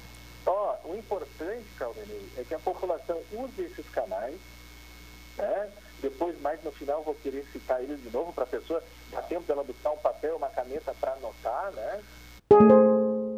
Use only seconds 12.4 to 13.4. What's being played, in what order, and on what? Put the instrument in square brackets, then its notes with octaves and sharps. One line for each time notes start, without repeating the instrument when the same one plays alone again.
[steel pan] G#4
A3
C5